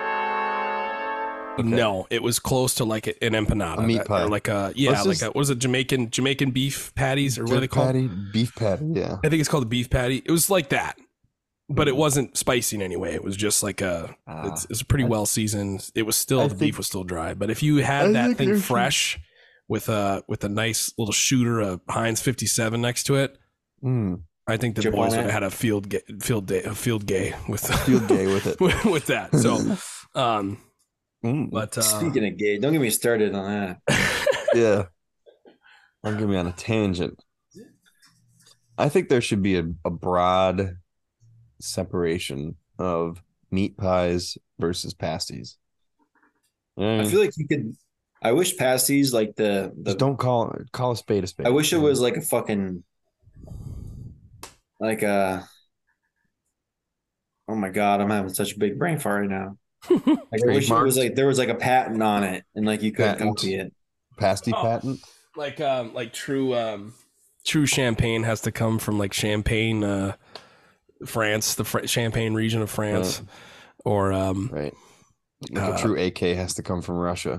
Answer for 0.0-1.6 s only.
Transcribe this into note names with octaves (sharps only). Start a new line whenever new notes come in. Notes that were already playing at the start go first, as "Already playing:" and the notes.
Already playing: G#3 C4 F#4 A4 C#5
A3 C4 D#4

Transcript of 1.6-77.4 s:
Okay. No, it was close to like an empanada, A meat That- pie. like a yeah, Let's like just- a what is it? Jamaican Jamaican beef patties or what are they called? patty, beef patty. Yeah. I think it's called a beef patty. It was like that, but Mm. it wasn't spicy in any way. It was just like a. Ah. it's, it's pretty well seasoned. It was still I the think- beef was still dry, but if you had I that thing fresh with a with a nice little shooter, a Heinz fifty seven next to it, Mm, I think the Chip boys on would have had a field ga- field day a field gay with field day with it. with, with that. So, um, Mm, but uh, Speaking of gay, don't get me started on that. yeah. Don't get me on a tangent. I think there should be a, a broad separation of meat pies versus pasties. I Mm, feel like you could. I wish pasties like the the just don't call call a spade a spade. I wish it was like a fucking like uh oh my god, I'm having such a big brain fart right now. Like I wish it was like there was like a patent on it and like you could Patent. copy it. pasty Oh. patent. like um like true um true champagne has to come from like Champagne, uh, France, the Fr- Champagne region of France, or um Right. Like Uh, a true AK has to come from Russia.